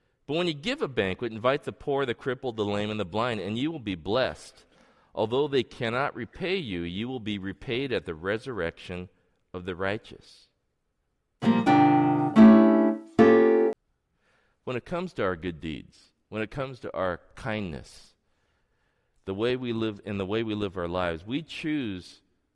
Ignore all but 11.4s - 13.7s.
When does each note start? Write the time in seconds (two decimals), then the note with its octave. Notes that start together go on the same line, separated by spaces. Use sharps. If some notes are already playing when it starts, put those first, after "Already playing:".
11.42 A#2 D3 F3 G3 A#3
11.66 G#2 C3 D#3 D4 F4 G5
12.36 A3 C#4 D4 E4 G4
13.19 A#3 B3 C#4 F4 G4 A4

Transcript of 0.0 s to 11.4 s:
But when you give a banquet, invite the poor, the crippled, the lame, and the blind, and you will be blessed. Although they cannot repay you, you will be repaid at the resurrection of the righteous.